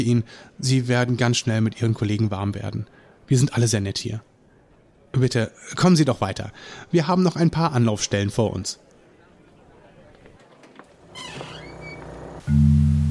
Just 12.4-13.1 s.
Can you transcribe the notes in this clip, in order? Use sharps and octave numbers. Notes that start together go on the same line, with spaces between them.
E2 D3 A3